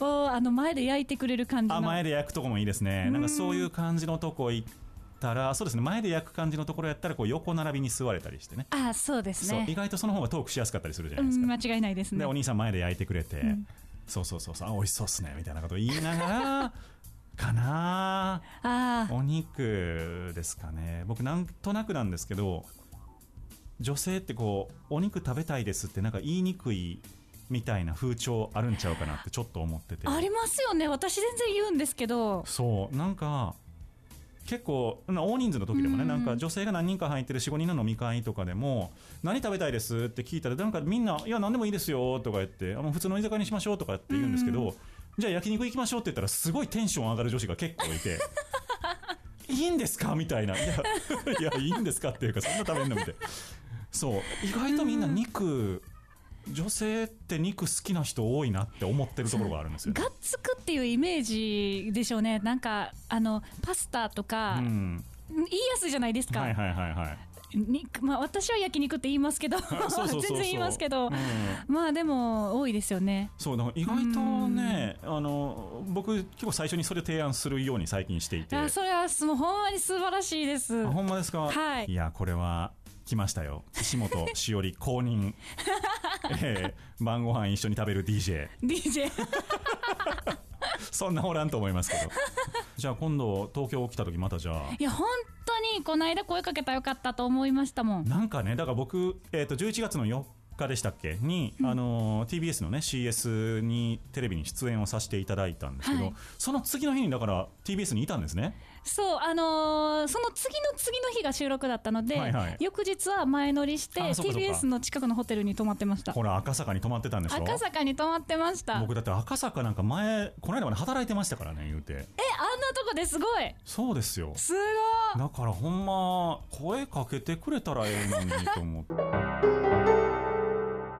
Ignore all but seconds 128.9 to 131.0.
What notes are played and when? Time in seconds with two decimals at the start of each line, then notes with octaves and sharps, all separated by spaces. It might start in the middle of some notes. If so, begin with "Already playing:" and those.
Already playing: C2 E3
128.98 C#5
129.13 C2
129.42 C3 G#4
129.64 G4
129.71 C2
129.86 A4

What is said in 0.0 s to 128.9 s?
おあの前で焼いてくれる感じの。あ前で焼くとこもいいですね。なんかそういう感じのとこ行ったらそうですね。前で焼く感じのところやったらこう横並びに座れたりしてね。あそうですそう意ね外とその方がトークしやすかったりするじゃうないですか、ん間違いないですね。でお兄さん前で焼いてくれて、そうそうそうそう。あ美味しそうっすね。みたいなこと言いながらかな。ああお肉ですかね。僕なんとなくなんですけど女性ってこうお肉食べたいですってなんか言いにくいみたいな風潮あるんちゃうかなってちょっと思ってて。ありますよね。私全然言うんですけど。そう。なんか 結構な大人数の時でもね、うんなんか女性が何人か入ってる45人の飲み会とかでも何食べたいですって聞いたらなんかみんないや何でもいいですよとか言ってあもう普通の居酒屋にしましょうとかって言うんですけど、じゃあ焼肉行きましょうって言ったらすごいテンション上がる女子が結構いて。いいんですかみたいな。いやいやいいんですかっていうかそんな食べんのみたいな。そう。意外とみんな肉、女性って肉好きな人多いなって思ってるところがあるんですよ。ねがっつくっていうイメージでしょうね。なんかあのパスタとか、うん。言いやすいじゃないですか、はいはいはいはい肉まあ、私は焼肉って言いますけど全然言いますけど、うん。まあでも多いですよね。そうだから意外とねあの僕結構最初にそれ提案するように最近していて。あそれはもうほんまに素晴らしいです。あほんまですか？はい。やこれは来ましたよ。岸本しおり公認、えー晩ご飯一緒に食べる DJ DJ そんなおらんと思いますけど。じゃあ今度東京来た時またじゃあ。いや本当にこの間声かけたらよかったと思いましたもん。なんかねだから僕、えー、と11月の4 日でしたっけ？に、あのー TBS のね CS にテレビに出演をさせていただいたんですけど、はい。その次の日にだから TBS にいたんですね？そうあのーその次の次の日が収録だったので、はいはい。翌日は前乗りして TBS の近くのホテルに泊まってました。ほら赤坂に泊まってたんでしょ？赤坂に泊まってました。え僕だって赤坂なんか前この間まで働いてましたからね言うて。あんなとこですごい。そうですよ。すごい。だからほんま声かけてくれたらええのにと思って。